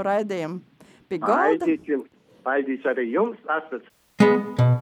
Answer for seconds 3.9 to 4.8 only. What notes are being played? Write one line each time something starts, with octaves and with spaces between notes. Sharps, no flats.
G#3 B3
B2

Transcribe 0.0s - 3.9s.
raidījiem pie galda. Paldies arī jums, esat